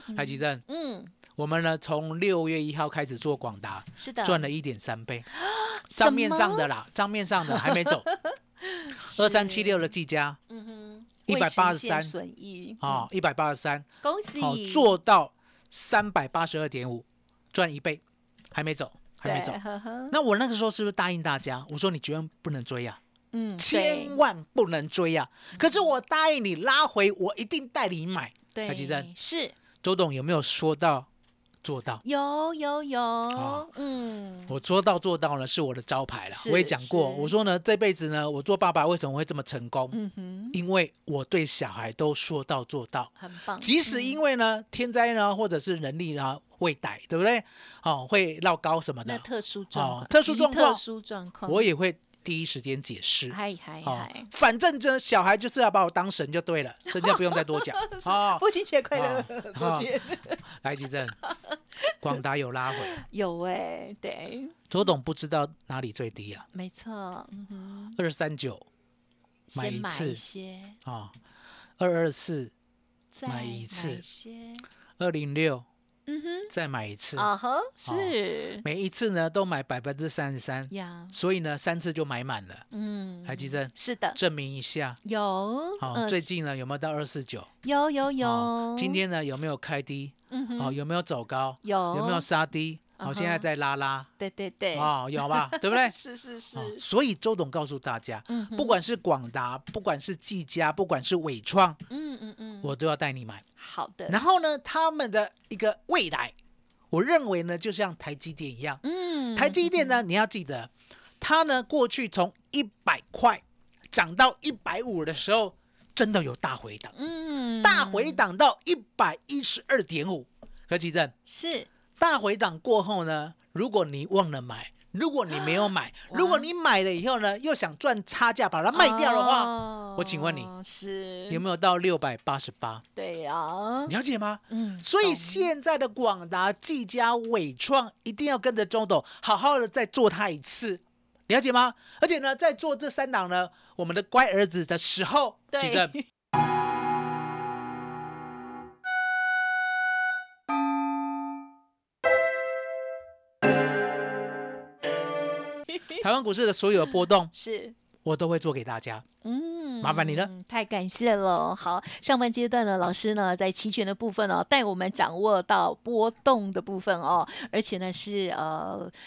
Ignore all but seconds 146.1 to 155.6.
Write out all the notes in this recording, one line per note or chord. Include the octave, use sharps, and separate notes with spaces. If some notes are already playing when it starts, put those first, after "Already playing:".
D#2 B2 G#5 B5
F#5
C#4 F5 A5 D#6 D7
C5 E5
D3 G#3 C4 E7
D3 E3 D4 D5